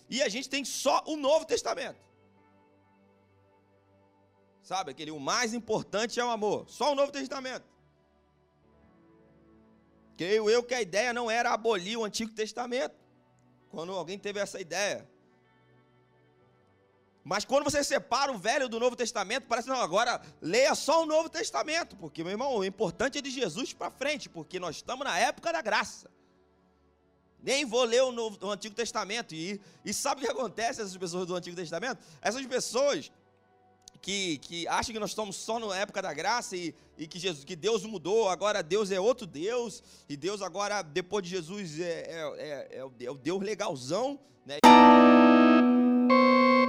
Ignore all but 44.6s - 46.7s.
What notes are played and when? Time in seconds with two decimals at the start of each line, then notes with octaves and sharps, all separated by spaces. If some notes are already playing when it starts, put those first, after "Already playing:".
44.64 B3 D#4 E4 D5 A5 A#5
46.10 C5 C#6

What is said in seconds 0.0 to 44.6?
e a gente tem só o Novo Testamento. Sabe, aquele o mais importante é o amor. Só o Novo Testamento. Creio eu que a ideia não era abolir o Antigo Testamento. Quando alguém teve essa ideia. Mas quando você separa o Velho do Novo Testamento, parece não, agora leia só o Novo Testamento, porque meu irmão, o importante é de Jesus para frente, porque nós estamos na época da graça. Nem vou ler o, Novo, o Antigo Testamento. E, e sabe o que acontece essas pessoas do Antigo Testamento? Essas pessoas que, que acha que nós estamos só na época da graça e, e que, Jesus, que Deus mudou, agora Deus é outro Deus, e Deus agora, depois de Jesus, é, é, é, é, o, é Deus legalzão, né?